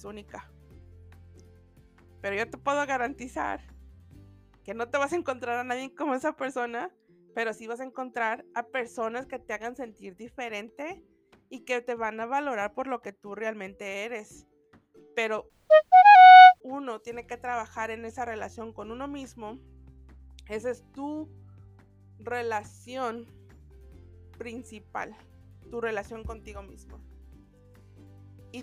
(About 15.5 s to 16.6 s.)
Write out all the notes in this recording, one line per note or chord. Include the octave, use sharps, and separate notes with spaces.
D#5
F#5
G#5
F#5